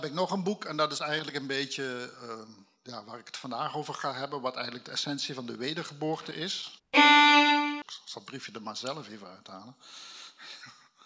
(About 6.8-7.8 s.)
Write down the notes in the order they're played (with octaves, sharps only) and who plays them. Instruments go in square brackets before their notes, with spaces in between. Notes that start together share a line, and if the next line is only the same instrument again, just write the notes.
[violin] D4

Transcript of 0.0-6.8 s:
heb ik nog een boek en dat is eigenlijk een beetje uh, ja, waar ik het vandaag over ga hebben, wat eigenlijk de essentie van de wedergeboorte is.